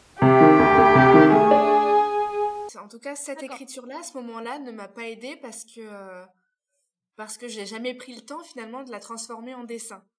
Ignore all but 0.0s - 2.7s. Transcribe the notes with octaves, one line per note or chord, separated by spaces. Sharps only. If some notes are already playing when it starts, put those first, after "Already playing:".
C3 G4
D#3
D2
D2
C3
D#3
A3 G#4
D4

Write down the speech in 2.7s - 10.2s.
En tout cas, cette écriture-là, à ce moment-là, ne m'a pas aidé parce que. parce que j'ai jamais pris le temps, finalement, de la transformer en dessin.